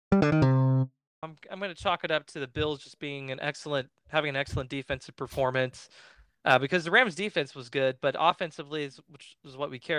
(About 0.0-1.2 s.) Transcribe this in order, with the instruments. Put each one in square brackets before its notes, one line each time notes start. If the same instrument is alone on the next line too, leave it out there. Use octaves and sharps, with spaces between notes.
[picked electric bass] G3
D3
D#3
C3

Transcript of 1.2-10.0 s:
I'm I'm going to chalk it up to the Bills just being an excellent, having an excellent defensive performance. Uh, because the Rams defense was good, but offensively, is, which is what we care